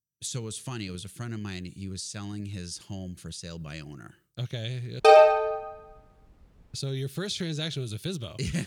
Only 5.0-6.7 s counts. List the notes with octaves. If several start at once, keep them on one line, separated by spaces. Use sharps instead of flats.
A4 D#5 G5 D#6